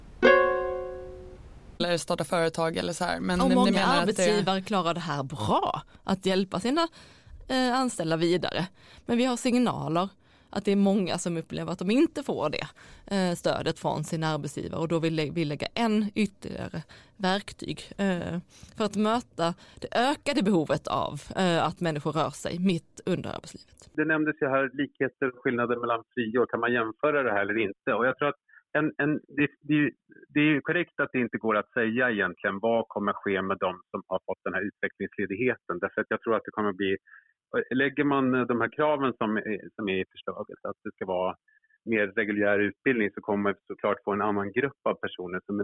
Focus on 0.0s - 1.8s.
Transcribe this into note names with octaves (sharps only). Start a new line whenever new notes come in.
F#4 C5 C#5